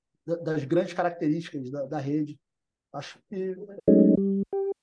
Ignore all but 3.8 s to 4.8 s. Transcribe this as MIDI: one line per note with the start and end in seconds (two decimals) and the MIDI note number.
3.88 4.15 54
3.88 4.15 56
3.88 4.15 57
3.88 4.15 61
3.88 4.15 63
4.17 4.43 55
4.53 4.72 67